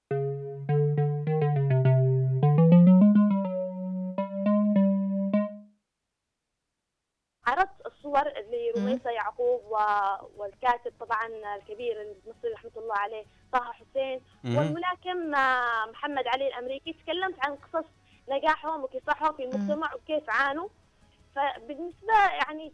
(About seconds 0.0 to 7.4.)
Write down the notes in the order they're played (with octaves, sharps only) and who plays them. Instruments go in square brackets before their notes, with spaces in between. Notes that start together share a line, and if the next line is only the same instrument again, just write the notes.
[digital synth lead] C#3
D3
D3
D#3
D3
C#3
C3
C3
D3
E3
F3
F#3
G#3
G#3
G3
F#3
G3
G#3
G3
G#3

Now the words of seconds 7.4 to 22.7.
عرضت الصور لرميسة يعقوب و- والكاتب طبعا الكبير المصري رحمة الله عليه طه حسين. مم. والملاكم آه، محمد علي الأمريكي تكلمت عن قصص نجاحهم وكفاحهم في المجتمع وكيف عانوا. فبالنسبة يعني